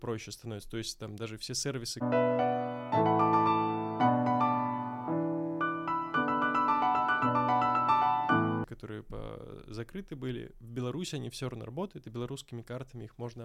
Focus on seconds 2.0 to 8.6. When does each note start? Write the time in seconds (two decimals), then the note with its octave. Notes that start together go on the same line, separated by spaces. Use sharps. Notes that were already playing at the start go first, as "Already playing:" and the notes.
Already playing: B2 B3 D4
2.12 B4 E5
2.39 D5 F#5
2.92 A2 E3 A3 E5 A5
3.06 F#5 B5
3.19 A5 D6
3.33 A5 D6
3.46 A5 D6
4.00 B2 B3 D4 F#5 B5
4.26 F#5 B5
4.40 A5 D6
5.08 E3 D4
5.61 D6 F#6
5.88 B5 E6
6.14 D3 B3 D4 D6 F#6
6.28 B5 E6
6.42 D6 F#6
6.55 B5 E6
6.68 A5 D6
6.82 F#5 B5
6.95 B5 E6
7.08 D6 F#6
7.22 B2 B3 D4 B5 E6
7.35 A5 D6
7.48 F#5 B5
7.61 B5 E6
7.75 B5 E6
7.89 A5 D6
8.02 F#5 B5
8.29 A2 E3 B3 D6 F#6